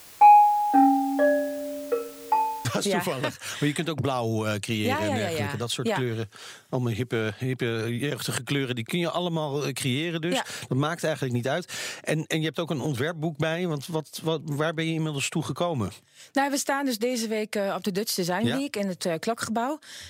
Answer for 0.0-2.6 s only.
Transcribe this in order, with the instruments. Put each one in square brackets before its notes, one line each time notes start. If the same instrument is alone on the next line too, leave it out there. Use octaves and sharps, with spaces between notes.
[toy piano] G#5
C#4
D5
A#4
A5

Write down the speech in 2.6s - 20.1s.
Dat is Ja. toevallig. Maar je kunt ook blauw uh, creëren en dergelijke. Dat soort kleuren. Allemaal hippe, hippe, jeugdige kleuren. Die kun je allemaal uh, creëren dus. Dat maakt eigenlijk niet uit. En, en je hebt ook een ontwerpboek bij. Want wat, wat, waar ben je inmiddels toe gekomen? Nou, we staan dus deze week uh, op de Dutch Design. Week in het uh, Klokgebouw.